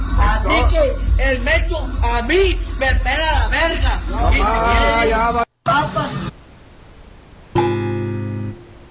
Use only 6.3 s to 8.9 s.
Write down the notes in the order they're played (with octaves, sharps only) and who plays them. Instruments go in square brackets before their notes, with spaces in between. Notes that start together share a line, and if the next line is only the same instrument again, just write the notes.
[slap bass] G#2 C3 [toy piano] F4 G#5